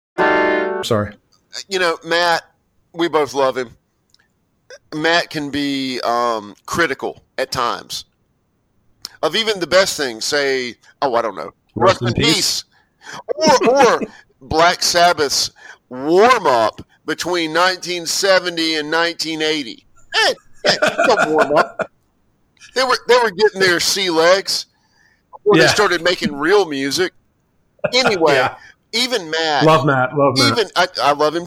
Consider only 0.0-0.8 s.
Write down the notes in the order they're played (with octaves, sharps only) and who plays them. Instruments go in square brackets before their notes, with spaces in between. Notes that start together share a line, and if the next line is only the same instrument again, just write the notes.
[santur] G3 A3 F#4 [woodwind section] D#4 F4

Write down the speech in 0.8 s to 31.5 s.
sorry. you know, Matt, we both love him. Matt can be um, critical at times of even the best things. Say, oh, I don't know, Rest in peace. peace, or, or Black Sabbath's warm up between 1970 and 1980. Hey, hey, warm up. They were they were getting their sea legs before Yeah. they started making real music. Anyway, Yeah. even Matt, Love Matt. Love Matt. even I, I love him